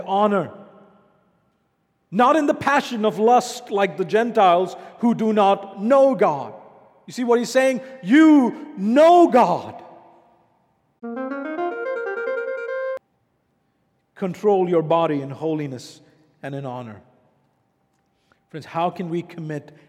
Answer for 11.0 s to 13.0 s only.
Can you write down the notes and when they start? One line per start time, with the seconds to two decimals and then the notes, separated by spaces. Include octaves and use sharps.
11.03 A#3
11.16 C4
11.30 C#4
11.45 D#4
11.58 F4
11.71 A#4
11.85 C5
11.95 A#4
12.06 G4
12.16 A#4
12.26 C5
12.37 A#4
12.47 C5
12.57 A#4
12.68 C5